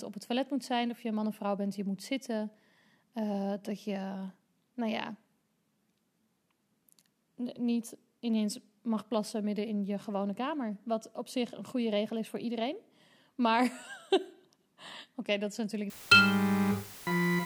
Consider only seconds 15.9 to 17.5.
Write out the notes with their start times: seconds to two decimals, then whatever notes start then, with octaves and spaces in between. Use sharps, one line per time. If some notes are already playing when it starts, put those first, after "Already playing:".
16.11 G#2 G3 F6 E7 G7
17.07 F3 B5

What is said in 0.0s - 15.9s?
op het toilet moet zijn. Of je man of vrouw bent, je moet zitten. Uh, dat je, nou ja, niet ineens mag plassen midden in je gewone kamer. Wat op zich een goede regel is voor iedereen. Maar oké, dat is natuurlijk